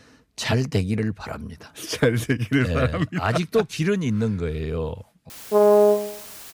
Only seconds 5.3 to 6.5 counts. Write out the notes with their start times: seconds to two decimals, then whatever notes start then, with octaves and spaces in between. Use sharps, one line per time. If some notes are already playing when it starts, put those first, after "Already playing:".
5.52 G#3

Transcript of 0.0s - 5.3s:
잘 되기를 바랍니다. 잘 되기를 예, 바랍니다. 아직도 길은 있는 거예요.